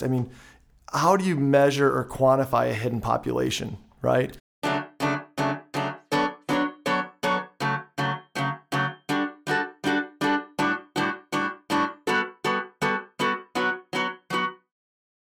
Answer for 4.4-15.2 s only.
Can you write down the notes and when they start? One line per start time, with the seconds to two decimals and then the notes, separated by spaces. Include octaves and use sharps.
4.63 C#3 F#3 A3 D4
5.00 C#3 F#3 A3 D4
5.38 C#3 F#3 A3 D4
5.74 C#3 F#3 A3 D4
6.12 F#3 B3 D4 A4 C#5
6.49 F#3 B3 D4 A4 C#5
6.86 F#3 B3 D4 A4 C#5
7.23 F#3 B3 D4 A4 C#5
7.60 C#3 F#3 A3
7.98 C#3 F#3 A3
8.35 C#3 F#3 A3
8.72 C#3 F#3 A3
9.09 G3 D4 F#4 A4
9.47 G3 D4 F#4 A4
9.84 G3 D4 F#4 A4
10.21 G3 D4 F#4 A4
10.59 A2 G3 D4 F#4
10.96 A2 G3 D4 F#4
11.32 A2 G3 D4 F#4
11.70 A2 G3 D4 F#4
12.07 G3 B3 F#4 A4
12.44 G3 B3 F#4 A4
12.82 G3 B3 F#4 A4
13.19 G3 B3 F#4 A4
13.55 F#3 B3 F#4
13.93 F#3 B3 F#4
14.30 F#3 B3 F#4